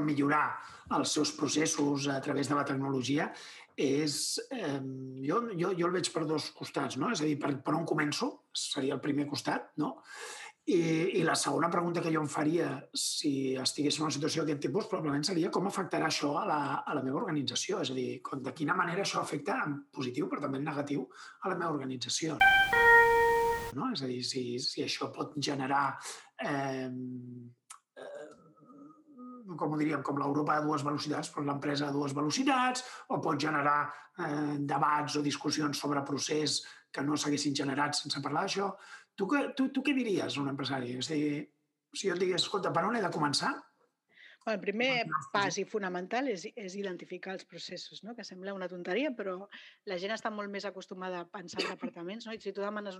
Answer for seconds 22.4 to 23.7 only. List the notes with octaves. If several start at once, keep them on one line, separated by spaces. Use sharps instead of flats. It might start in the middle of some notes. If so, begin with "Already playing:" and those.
G5
A#4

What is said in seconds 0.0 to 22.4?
millorar els seus processos a través de la tecnologia, és... Eh, jo, jo, jo el veig per dos costats, no? És a dir, per, per on començo, seria el primer costat, no? I, I la segona pregunta que jo em faria si estigués en una situació d'aquest tipus probablement seria com afectarà això a la, a la meva organització, és a dir, de quina manera això afecta en positiu però també en negatiu a la meva organització,